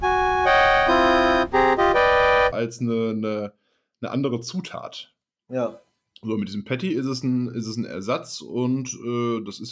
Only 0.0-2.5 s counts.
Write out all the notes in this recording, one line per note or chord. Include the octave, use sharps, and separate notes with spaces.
F#4 G#5
C#5 D#5 F#5 G5
C4 E4 F4 D#6 G6
C4 G4 G#4 A#5
F4 G4 D#5
B4 D5 D#5 G5